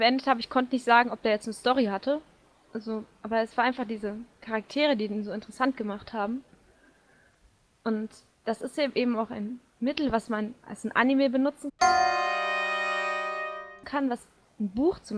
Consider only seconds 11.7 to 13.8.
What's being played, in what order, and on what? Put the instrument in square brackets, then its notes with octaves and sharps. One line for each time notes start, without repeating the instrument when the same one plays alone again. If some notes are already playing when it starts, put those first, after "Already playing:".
[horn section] G3 F#4 [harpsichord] F4 [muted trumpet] D#5 [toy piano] F#5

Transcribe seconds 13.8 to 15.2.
kann, was ein Buch zum